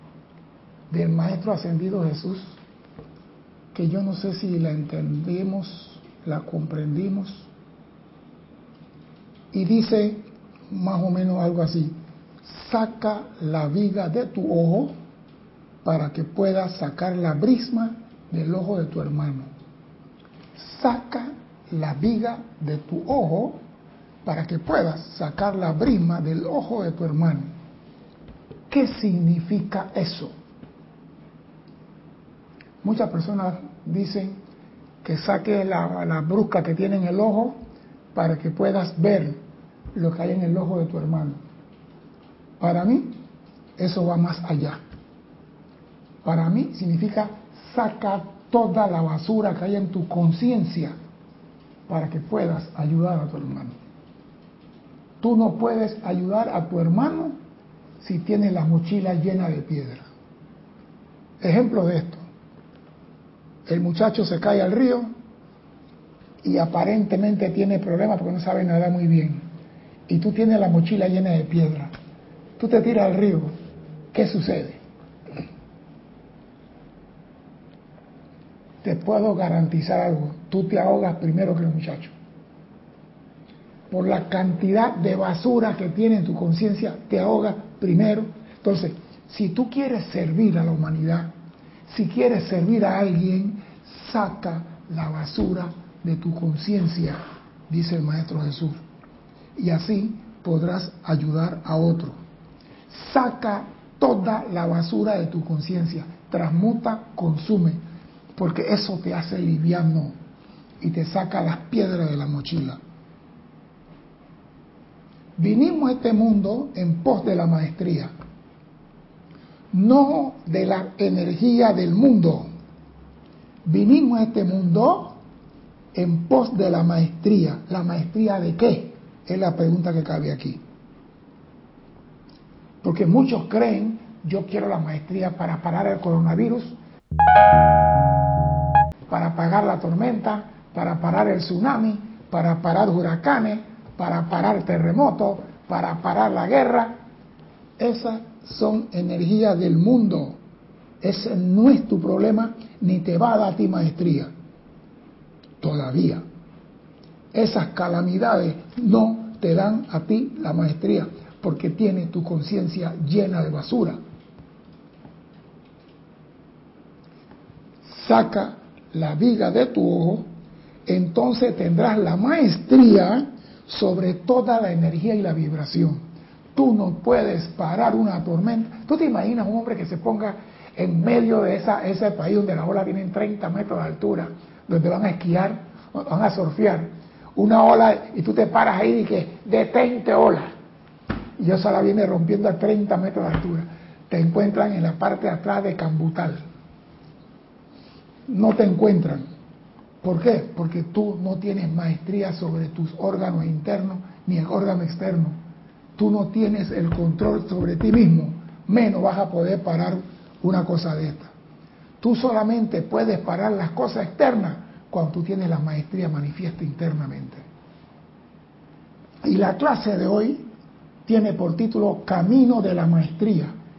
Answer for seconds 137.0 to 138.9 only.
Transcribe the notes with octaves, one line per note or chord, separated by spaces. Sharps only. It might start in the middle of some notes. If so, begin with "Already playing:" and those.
D#2
G#5
F#5
D#5 G#5
D#2
C#3
D#2
G#5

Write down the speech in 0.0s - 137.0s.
del Maestro Ascendido Jesús que yo no sé si la entendimos, la comprendimos, y dice más o menos algo así, saca la viga de tu ojo para que puedas sacar la brisma del ojo de tu hermano. Saca la viga de tu ojo para que puedas sacar la brisma del ojo de tu hermano. ¿Qué significa eso? Muchas personas dicen que saque la, la brusca que tiene en el ojo para que puedas ver lo que hay en el ojo de tu hermano. Para mí, eso va más allá para mí significa saca toda la basura que hay en tu conciencia para que puedas ayudar a tu hermano. Tú no puedes ayudar a tu hermano si tienes la mochila llena de piedra. Ejemplo de esto. El muchacho se cae al río y aparentemente tiene problemas porque no sabe nadar muy bien. Y tú tienes la mochila llena de piedra. Tú te tiras al río. ¿Qué sucede? Te puedo garantizar algo, tú te ahogas primero que el muchacho. Por la cantidad de basura que tiene en tu conciencia, te ahogas primero. Entonces, si tú quieres servir a la humanidad, si quieres servir a alguien, saca la basura de tu conciencia, dice el Maestro Jesús. Y así podrás ayudar a otro. Saca toda la basura de tu conciencia, transmuta, consume porque eso te hace liviano y te saca las piedras de la mochila. Vinimos a este mundo en pos de la maestría, no de la energía del mundo. Vinimos a este mundo en pos de la maestría. ¿La maestría de qué? Es la pregunta que cabe aquí. Porque muchos creen, yo quiero la maestría para parar el coronavirus,